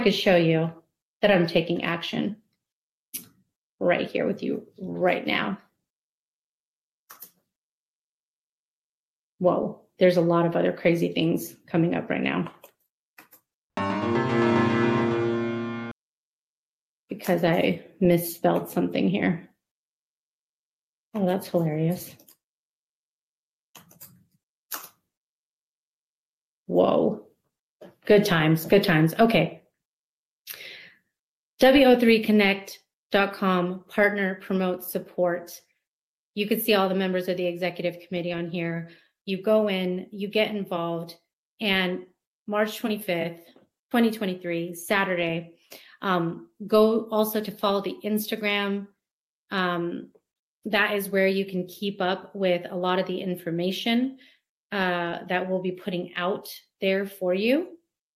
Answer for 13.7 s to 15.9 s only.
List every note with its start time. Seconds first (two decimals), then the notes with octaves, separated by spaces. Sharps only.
13.77 G2
13.90 G#2
14.02 A#2
14.15 C3
14.29 A#2
14.42 G#2
14.56 C3
14.70 A#2
14.83 C3
14.97 A#2
15.11 A#2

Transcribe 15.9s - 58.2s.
because I misspelled something here. Oh, that's hilarious. Whoa. Good times, good times. Okay. WO3connect.com, partner, promote, support. You can see all the members of the executive committee on here. You go in, you get involved, and March 25th, 2023, Saturday, um, go also to follow the Instagram. Um, that is where you can keep up with a lot of the information uh, that we'll be putting out there for you.